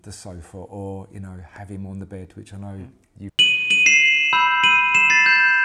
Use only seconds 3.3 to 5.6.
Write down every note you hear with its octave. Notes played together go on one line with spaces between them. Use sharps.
D#7 F#7
D#7 F#7
C7 E7
B5 E6 G6
D#7 F#7
C7 E7
A6 C7
G6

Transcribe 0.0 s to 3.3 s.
the sofa, or you know, have him on the bed, which I know mm. You